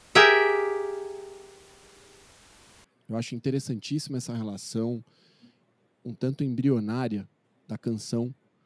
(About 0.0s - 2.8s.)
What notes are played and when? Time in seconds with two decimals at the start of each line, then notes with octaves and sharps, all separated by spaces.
0.15 G4 G#4 A#4 E5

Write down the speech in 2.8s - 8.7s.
eu acho interessantíssima essa relação um tanto embrionária da canção